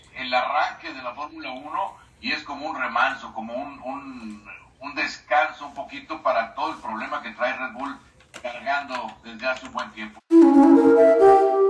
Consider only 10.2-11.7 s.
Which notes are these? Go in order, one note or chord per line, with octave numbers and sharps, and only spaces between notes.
E4
C#4
C#4
E4
A#4
E5
G4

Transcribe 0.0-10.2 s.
el arranque de la Fórmula 1 y es como un remanso, como un, un, un descanso un poquito para todo el problema que trae Red Bull cargando desde hace un buen tiempo.